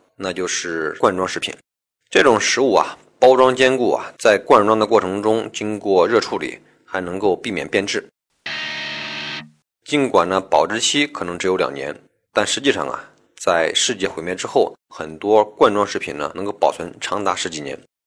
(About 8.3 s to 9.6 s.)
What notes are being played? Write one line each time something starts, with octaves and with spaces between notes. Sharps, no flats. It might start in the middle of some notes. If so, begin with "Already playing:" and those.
D2 D#4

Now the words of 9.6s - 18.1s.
尽管呢，保质期可能只有两年，但实际上啊，在世界毁灭之后，很多罐装食品呢，能够保存长达十几年。